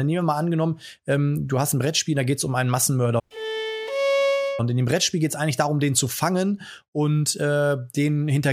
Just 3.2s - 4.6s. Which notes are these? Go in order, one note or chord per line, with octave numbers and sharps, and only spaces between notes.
A4
C#5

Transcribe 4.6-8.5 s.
und in dem Brettspiel geht es eigentlich darum, den zu fangen und äh, den hinter